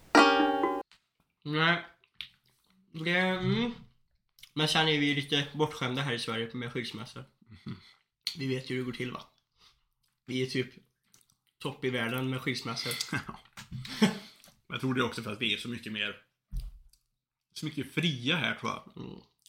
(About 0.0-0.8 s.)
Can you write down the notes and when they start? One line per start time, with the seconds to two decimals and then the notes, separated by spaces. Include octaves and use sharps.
0.15 C#4 D4 G4 A#4
0.40 D4
0.63 F#4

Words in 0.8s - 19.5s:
Nej. Det, mm. Men sen är vi lite bortskämda här i Sverige med skilsmässor. Vi vet ju hur det går till va? Vi är typ topp i världen med skilsmässor. Men jag tror det är också för att vi är så mycket mer så mycket fria här tror jag. Mm.